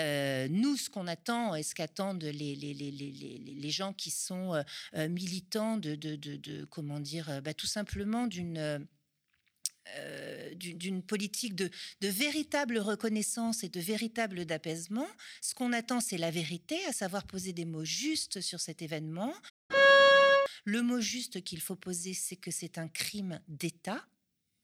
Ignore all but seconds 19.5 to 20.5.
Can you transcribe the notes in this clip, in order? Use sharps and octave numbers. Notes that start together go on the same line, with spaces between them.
C#5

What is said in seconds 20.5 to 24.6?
Le mot juste qu'il faut poser, c'est que c'est un crime d'État